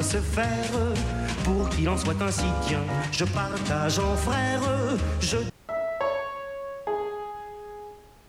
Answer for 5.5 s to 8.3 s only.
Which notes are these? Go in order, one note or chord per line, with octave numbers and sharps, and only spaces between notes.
E5
C#5
G#4